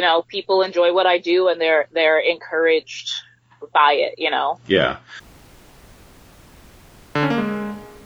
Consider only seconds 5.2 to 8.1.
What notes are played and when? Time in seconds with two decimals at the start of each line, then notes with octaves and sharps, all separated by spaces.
7.15 D3
7.23 C#4
7.30 A#3
7.38 G#3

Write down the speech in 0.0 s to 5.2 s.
know people enjoy what I do and they're they're encouraged by it, you know. Yeah.